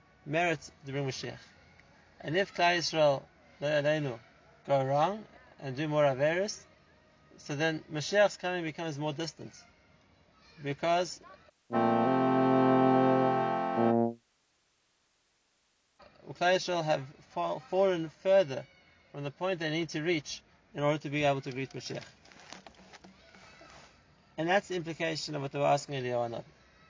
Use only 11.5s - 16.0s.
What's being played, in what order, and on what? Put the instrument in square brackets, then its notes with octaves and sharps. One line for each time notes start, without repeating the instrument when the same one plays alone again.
[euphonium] A#2 [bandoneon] F3 A3 C4
[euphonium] C3
A#2